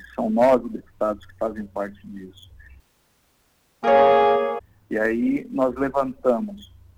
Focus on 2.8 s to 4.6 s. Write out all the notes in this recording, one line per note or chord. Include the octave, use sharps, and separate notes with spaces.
A#3 G#4 A#4 C#5